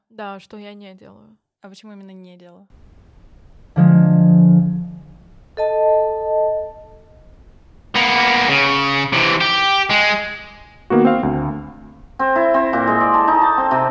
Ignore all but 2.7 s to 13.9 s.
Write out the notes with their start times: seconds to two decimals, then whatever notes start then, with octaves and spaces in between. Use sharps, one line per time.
3.76 D3 F3 G#3
5.57 A4 D#5 A5
7.96 A#3 B3
8.49 C#3
9.13 C3 E3
9.41 G4
9.90 G#3
10.90 D#3 A#3 B3 F#4
11.05 C4 F5
11.23 D2
12.19 C4
12.36 E4
12.54 C4
12.73 A#2
12.87 G#3
13.01 D5
13.14 A5
13.28 D#4
13.42 A5
13.58 C4
13.71 C3